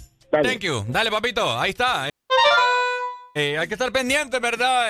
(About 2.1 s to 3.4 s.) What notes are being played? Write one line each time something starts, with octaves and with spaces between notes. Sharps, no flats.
C5
A#5
D5
F5
B4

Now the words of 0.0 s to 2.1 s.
Dale. Thank you. Dale, papito. Ahí está.